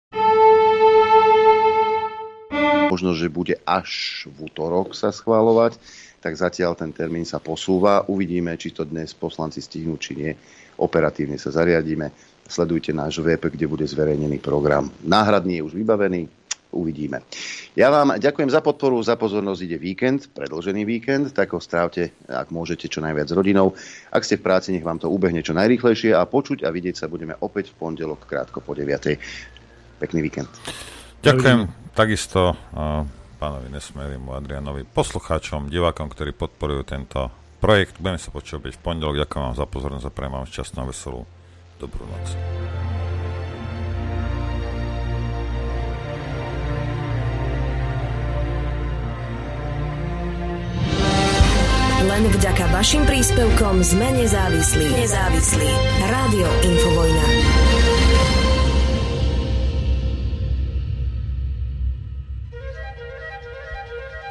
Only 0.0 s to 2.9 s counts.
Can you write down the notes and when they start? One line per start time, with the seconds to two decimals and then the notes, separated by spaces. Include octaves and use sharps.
0.14 A4
2.54 D4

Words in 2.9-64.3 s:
možnosť, že bude až v útorok sa schváľovať, tak zatiaľ ten termín sa posúva. Uvidíme, či to dnes poslanci stihnú, či nie. Operatívne sa zariadíme. Sledujte náš web, kde bude zverejnený program. Náhradný je už vybavený. Uvidíme. Ja vám ďakujem za podporu, za pozornosť. Ide víkend, predlžený víkend, tak ho strávte, ak môžete, čo najviac s rodinou. Ak ste v práci, nech vám to ubehne čo najrýchlejšie a počuť a vidieť sa budeme opäť v pondelok krátko po 9. Pekný víkend. Ďakujem. Takisto uh, pánovi Nesmerimu, Adrianovi, poslucháčom, divákom, ktorí podporujú tento projekt. Budeme sa počúvať v pondelok. Ďakujem vám za pozornosť a prejem vám šťastnú a veselú dobrú noc. Len vďaka vašim príspevkom sme nezávislí. Nezávislí. Rádio Infovojna.